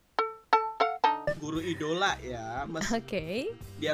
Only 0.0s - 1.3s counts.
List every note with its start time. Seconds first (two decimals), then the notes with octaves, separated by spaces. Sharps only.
0.19 A4
0.53 A4 A5
0.80 A4 F5 F#5
1.04 D3 D#4 A5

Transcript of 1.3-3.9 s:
guru idola ya mes- Oke. dia